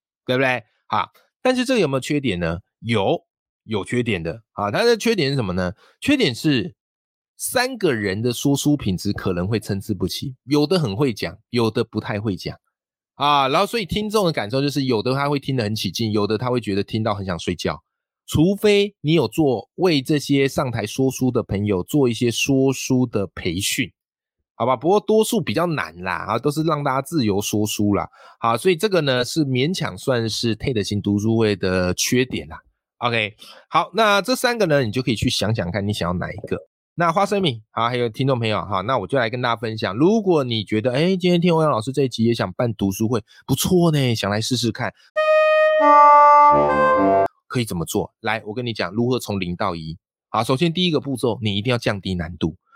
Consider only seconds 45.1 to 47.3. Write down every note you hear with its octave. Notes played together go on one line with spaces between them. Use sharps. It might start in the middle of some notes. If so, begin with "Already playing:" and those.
D#5
D4
D2
C5
G2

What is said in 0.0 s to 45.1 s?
对不对？好，但是这个有没有缺点呢？有。有缺点的啊，它的缺点是什么呢？缺点是三个人的说书品质可能会参差不齐，有的很会讲，有的不太会讲啊。然后所以听众的感受就是，有的他会听得很起劲，有的他会觉得听到很想睡觉。除非你有做为这些上台说书的朋友做一些说书的培训，好吧？不过多数比较难啦，啊，都是让大家自由说书啦。好，所以这个呢是勉强算是 TED 型读书会的缺点啦。OK，好，那这三个呢，你就可以去想想看你想要哪一个。那花生米，好，还有听众朋友，哈，那我就来跟大家分享。如果你觉得，哎，今天听欧阳老师这一集也想办读书会，不错呢，想来试试看，